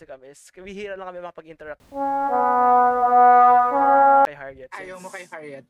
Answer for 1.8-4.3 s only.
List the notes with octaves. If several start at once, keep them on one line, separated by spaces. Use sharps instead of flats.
C#4
B3
B3
C#4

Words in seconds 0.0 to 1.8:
kami, is bihira lang kami makapag-interact